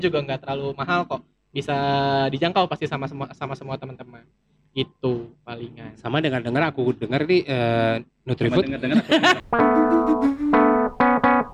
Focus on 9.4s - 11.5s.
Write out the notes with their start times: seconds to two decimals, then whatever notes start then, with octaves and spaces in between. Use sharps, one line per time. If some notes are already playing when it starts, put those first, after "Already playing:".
9.53 A#3
9.59 A3 B3 D4
9.75 D#4
9.90 E4
10.07 D#4
10.21 C#4
10.38 D4
10.53 A3 B3
11.00 B3 C#4
11.24 B3 C#4